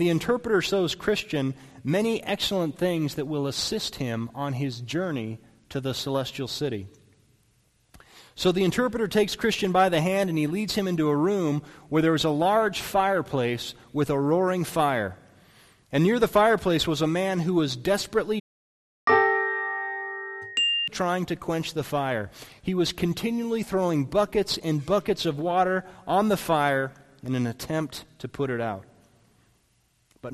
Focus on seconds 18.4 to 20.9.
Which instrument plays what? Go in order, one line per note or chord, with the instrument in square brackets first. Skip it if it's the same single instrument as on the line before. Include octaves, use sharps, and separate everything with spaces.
[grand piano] G4 A4 D6 [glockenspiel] A#6
[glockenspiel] F7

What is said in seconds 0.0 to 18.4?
the interpreter shows Christian many excellent things that will assist him on his journey to the celestial city. So the interpreter takes Christian by the hand and he leads him into a room where there was a large fireplace with a roaring fire. And near the fireplace was a man who was desperately